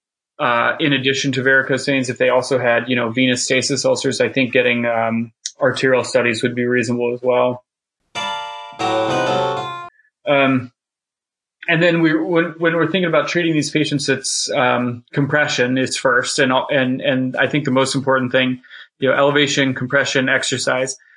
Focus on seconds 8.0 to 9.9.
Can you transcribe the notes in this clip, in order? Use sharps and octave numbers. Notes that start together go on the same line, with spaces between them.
A#4 D5 F5 A5 B5
A2 E3 F#3 G4 E5 A#5
E2 C3 F3 D#4 B4 B5
C3 F#3 C#4 A4
F4